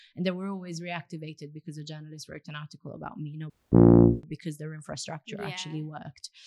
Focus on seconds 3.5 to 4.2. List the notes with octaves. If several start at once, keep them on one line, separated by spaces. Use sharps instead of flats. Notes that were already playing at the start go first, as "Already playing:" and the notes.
A#1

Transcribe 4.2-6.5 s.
because their infrastructure yeah. actually worked.